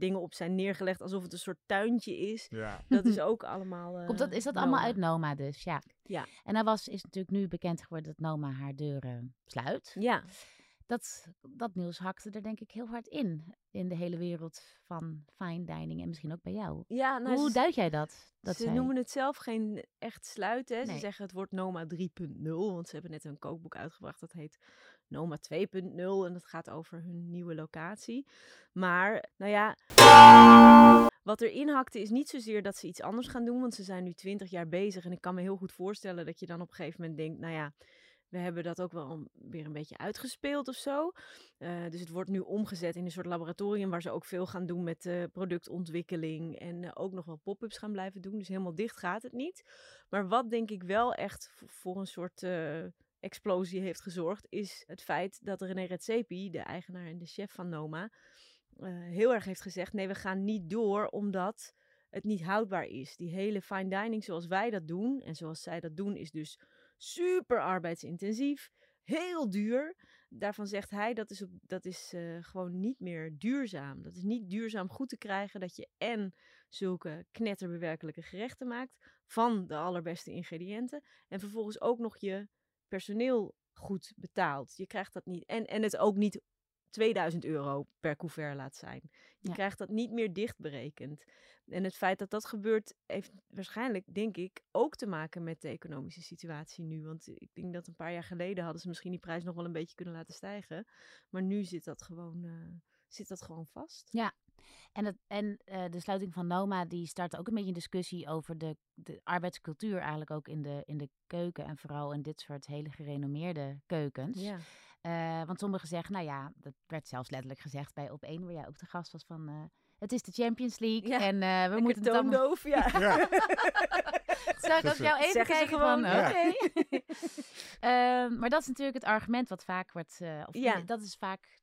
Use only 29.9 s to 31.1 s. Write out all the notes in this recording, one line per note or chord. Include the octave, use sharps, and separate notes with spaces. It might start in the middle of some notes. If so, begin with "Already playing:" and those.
A#2 D4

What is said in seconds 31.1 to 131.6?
wat erin hakte is niet zozeer dat ze iets anders gaan doen, want ze zijn nu 20 jaar bezig en ik kan me heel goed voorstellen dat je dan op een gegeven moment denkt, nou ja, we hebben dat ook wel weer een beetje uitgespeeld of zo. Eh, dus het wordt nu omgezet in een soort laboratorium waar ze ook veel gaan doen met eh, productontwikkeling en eh, ook nog wel pop-ups gaan blijven doen. Dus helemaal dicht gaat het niet. Maar wat denk ik wel echt voor een soort explosie heeft gezorgd, is het feit dat René Redzepi, de eigenaar en de chef van Noma, heel erg heeft gezegd: nee, we gaan niet door omdat het niet houdbaar is. Die hele fine dining zoals wij dat doen en zoals zij dat doen, is dus super arbeidsintensief, heel duur. Daarvan zegt hij dat is, dat is eh, gewoon niet meer duurzaam. Dat is niet duurzaam goed te krijgen dat je en zulke knetterbewerkelijke gerechten maakt van de allerbeste ingrediënten en vervolgens ook nog je personeel goed betaalt. Je krijgt dat niet en, en het ook niet 2000 euro per couvert laat zijn. Je Ja. krijgt dat niet meer dicht berekend. En het feit dat dat gebeurt, heeft waarschijnlijk, denk ik, ook te maken met de economische situatie nu. Want ik denk dat een paar jaar geleden hadden ze misschien die prijs nog wel een beetje kunnen laten stijgen. Maar nu zit dat gewoon, eh, zit dat gewoon vast. Ja. En, het, en eh, de sluiting van Noma die start ook een beetje een discussie over de, de arbeidscultuur eigenlijk ook in de, in de keuken. En vooral in dit soort hele gerenommeerde keukens. Ja, Eh, want sommigen zeggen, nou ja, dat werd zelfs letterlijk gezegd bij Op 1, waar jij ook de gast was van... het is de Champions League Ja, en eh, we moeten het allemaal... toondoof, ja. Ja. Zou ik ook jou even Zeggen kijken gewoon, van, ja. oké. Ehm, maar dat is natuurlijk het argument wat vaak wordt... eh, of Ja. dat is vaak